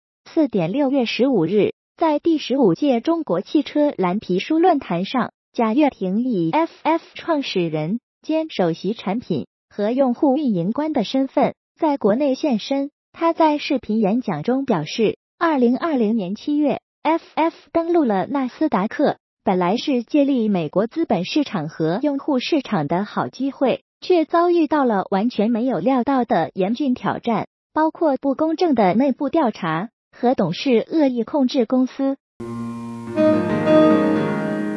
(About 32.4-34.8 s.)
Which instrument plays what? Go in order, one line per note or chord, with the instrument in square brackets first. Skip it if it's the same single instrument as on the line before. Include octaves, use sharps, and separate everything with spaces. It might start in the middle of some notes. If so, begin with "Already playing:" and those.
Already playing: [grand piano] A#2
A#2
[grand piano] G#2 [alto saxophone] D#4
[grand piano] F3 A#3
D#3 G#3
[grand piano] F3 A#3 [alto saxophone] D#4
[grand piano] G#3 C#4
D#3 G#3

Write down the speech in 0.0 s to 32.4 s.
四点六月十五日，在第十五届中国汽车蓝皮书论坛上，贾跃亭以 FF 创始人兼首席产品和用户运营官的身份在国内现身。他在视频演讲中表示，二零二零年七月，FF 登陆了纳斯达克，本来是借力美国资本市场和用户市场的好机会，却遭遇到了完全没有料到的严峻挑战，包括不公正的内部调查和董事恶意控制公司。